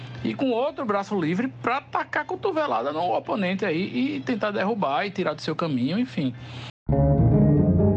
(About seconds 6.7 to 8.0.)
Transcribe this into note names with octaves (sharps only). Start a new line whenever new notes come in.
D2 C#3
A#1 E2 A2 D#3
D3 G#3
F#2 F3
G2 G3 G#3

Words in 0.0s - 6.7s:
e com outro braço livre para tacar cotovelada no oponente aí e tentar derrubar e tirar do seu caminho, enfim.